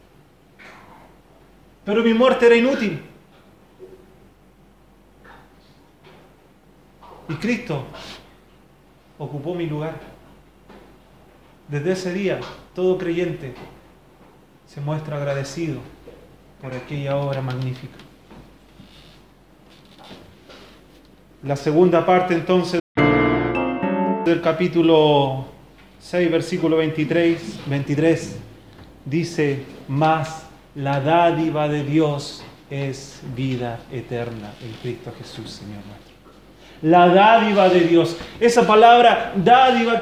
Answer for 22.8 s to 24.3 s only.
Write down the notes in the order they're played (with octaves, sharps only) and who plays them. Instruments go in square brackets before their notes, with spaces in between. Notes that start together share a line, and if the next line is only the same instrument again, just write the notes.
[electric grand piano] B1 D3 C7 [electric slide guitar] A#3 E4 [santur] F4 C5 D6
[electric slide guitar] C4 [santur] C#4 D#4 [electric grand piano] E7
[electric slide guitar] F#3 G3 C#4 [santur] D4
[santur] A3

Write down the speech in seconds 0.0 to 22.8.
Pero mi muerte era inútil. Y Cristo ocupó mi lugar. Desde ese día, todo creyente se muestra agradecido por aquella obra magnífica. La segunda parte entonces